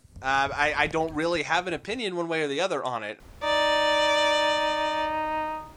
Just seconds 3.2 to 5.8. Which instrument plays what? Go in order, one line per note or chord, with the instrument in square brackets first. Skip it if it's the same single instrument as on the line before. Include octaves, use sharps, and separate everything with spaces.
[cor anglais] D#4 [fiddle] D5